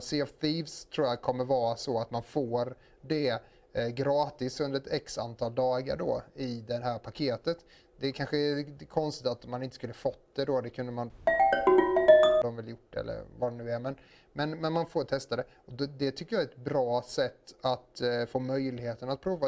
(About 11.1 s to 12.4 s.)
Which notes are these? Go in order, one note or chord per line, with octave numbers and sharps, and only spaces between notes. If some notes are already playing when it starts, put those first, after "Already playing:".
E5
G5
C#5
F#4
F4
E5
D#5
D#6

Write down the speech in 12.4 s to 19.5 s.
de väl gjort eller vad det nu är. Men, men, men man får testa det. Och det, det tycker jag är ett bra sätt att eh, få möjligheten att prova